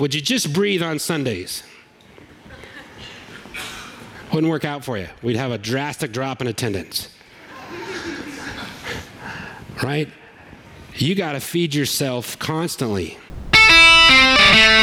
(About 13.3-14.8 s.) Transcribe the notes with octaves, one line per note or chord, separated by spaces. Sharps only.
A4
E4
C4
G#3 D5
A3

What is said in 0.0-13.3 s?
Would you just breathe on Sundays? Wouldn't work out for you. We'd have a drastic drop in attendance. right? You got to feed yourself constantly.